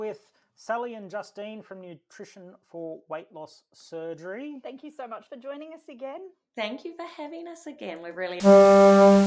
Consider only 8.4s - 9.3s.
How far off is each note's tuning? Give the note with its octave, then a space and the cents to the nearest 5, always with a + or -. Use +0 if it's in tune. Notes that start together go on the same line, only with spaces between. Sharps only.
G3 +15